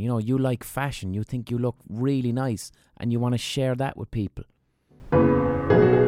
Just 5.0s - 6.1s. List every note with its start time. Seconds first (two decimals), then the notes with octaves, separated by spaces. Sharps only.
5.12 F#1 E2 C#3 E3 B4
5.70 B1 B2 F#3 G#4
5.82 F#4
5.93 G#4